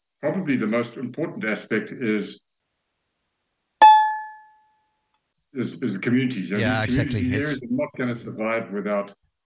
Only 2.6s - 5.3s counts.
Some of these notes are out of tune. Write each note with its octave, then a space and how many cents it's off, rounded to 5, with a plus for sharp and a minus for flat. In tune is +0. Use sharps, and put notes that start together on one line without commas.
A5 -35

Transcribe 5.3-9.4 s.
is, is the communities. Know, Yeah, these exactly. community It's- areas are not going to survive without